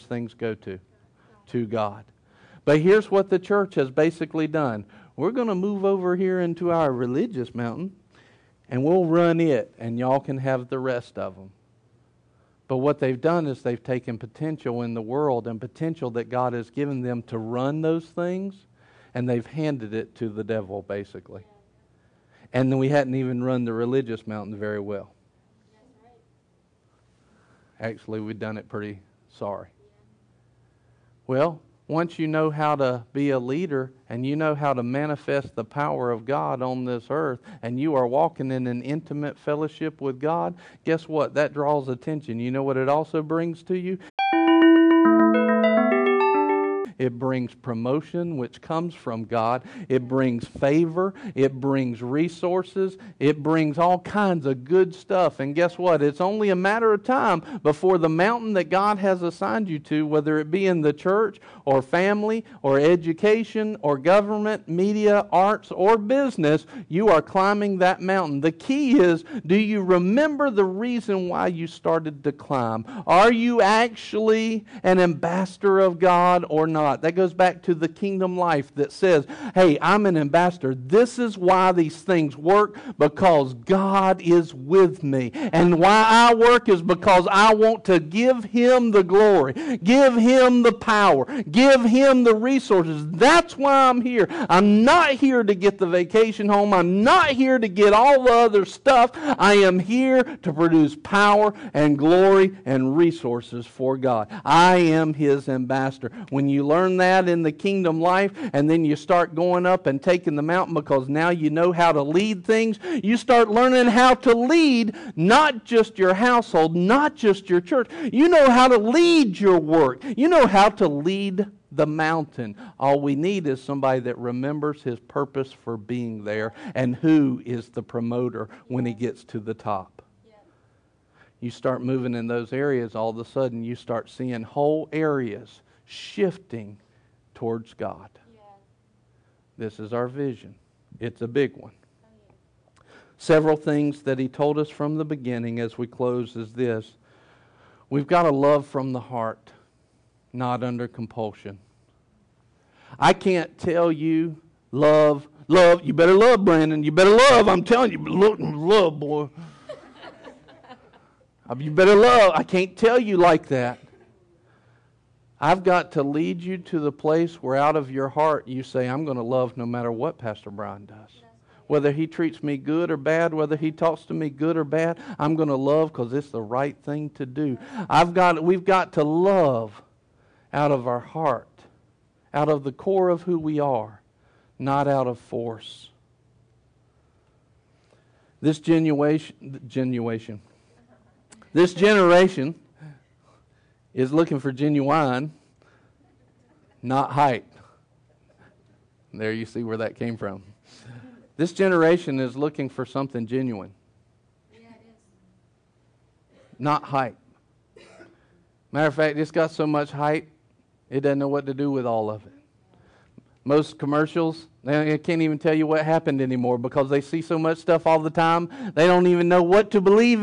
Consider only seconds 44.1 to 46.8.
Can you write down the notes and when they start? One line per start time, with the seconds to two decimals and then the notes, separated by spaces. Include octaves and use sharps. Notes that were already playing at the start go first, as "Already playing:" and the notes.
44.19 G5
44.33 E4
44.47 E4
44.62 E4
44.76 E4
44.91 E4
45.05 A3
45.20 A3
45.34 B4
45.49 A3
45.64 E5
45.77 B3
45.92 G4
46.06 G4
46.20 A5
46.34 D4
46.49 G4
46.64 G4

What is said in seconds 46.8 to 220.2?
It brings promotion, which comes from God. It brings favor. It brings resources. It brings all kinds of good stuff. And guess what? It's only a matter of time before the mountain that God has assigned you to, whether it be in the church or family or education or government, media, arts, or business, you are climbing that mountain. The key is do you remember the reason why you started to climb? Are you actually an ambassador of God or not? That goes back to the kingdom life that says, hey, I'm an ambassador. This is why these things work because God is with me. And why I work is because I want to give Him the glory, give Him the power, give Him the resources. That's why I'm here. I'm not here to get the vacation home. I'm not here to get all the other stuff. I am here to produce power and glory and resources for God. I am His ambassador. When you learn that in the kingdom life and then you start going up and taking the mountain because now you know how to lead things, you start learning how to lead not just your household, not just your church. You know how to lead your work. You know how to lead the mountain. All we need is somebody that remembers his purpose for being there and who is the promoter when he gets to the top. You start moving in those areas, all of a sudden you start seeing whole areas shifting towards God. This is our vision. It's a big one. Several things that he told us from the beginning as we close is this. We've got a love from the heart not under compulsion. I can't tell you love, love. You better love, Brandon. You better love. I'm telling you, love, love boy. Uh, you better love. I can't tell you like that. I've got to lead you to the place where out of your heart you say, I'm going to love no matter what Pastor Brian does. Whether he treats me good or bad, whether he talks to me good or bad, I'm going to love because it's the right thing to do. I've got, we've got to love out of our heart, out of the core of who we are, not out of force. This genuation, genuation, this generation is looking for genuine, not height. There you see where that came from. This generation is looking for something genuine. Not height. Matter of fact, it's got so much height, it doesn't know what to do with all of it. Most commercials, they can't even tell you what happened anymore because they see so much stuff all the time, they don't even know what to believe